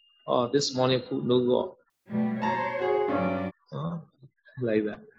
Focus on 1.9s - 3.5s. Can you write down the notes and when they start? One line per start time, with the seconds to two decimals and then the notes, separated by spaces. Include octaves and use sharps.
2.09 B2 G3 A3
2.42 C5 C#5 A5 A#5
2.79 F#4 G#4
3.08 G2 F#3 C#4 D5